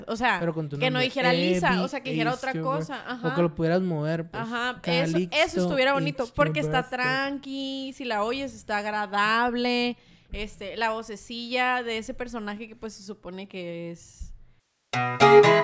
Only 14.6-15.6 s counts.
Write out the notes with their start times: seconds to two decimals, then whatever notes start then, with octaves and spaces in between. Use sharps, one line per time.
14.93 B2
15.20 C#3 A#3 G#4
15.43 E3 G#3 E4 B4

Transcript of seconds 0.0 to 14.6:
O sea, Pero con tu que no dijera Lisa, o sea, que dijera otra your cosa. Ajá. O que lo pudieras mover, pues. Ajá, eso, Calixto, eso estuviera bonito, porque está birthday. tranqui, si la oyes está agradable, este, la vocecilla de ese personaje que pues se supone que es,